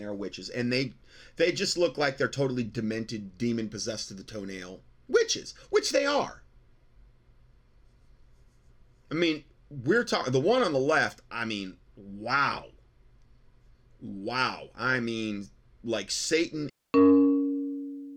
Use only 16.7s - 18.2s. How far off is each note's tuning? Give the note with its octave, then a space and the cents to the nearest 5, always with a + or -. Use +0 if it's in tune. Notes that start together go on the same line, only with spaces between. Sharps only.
C#4 +20 A#4 +0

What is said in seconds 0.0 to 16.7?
are witches, and they they just look like they're totally demented, demon possessed to the toenail witches, which they are. I mean, we're talking the one on the left. I mean, wow, wow. I mean, like Satan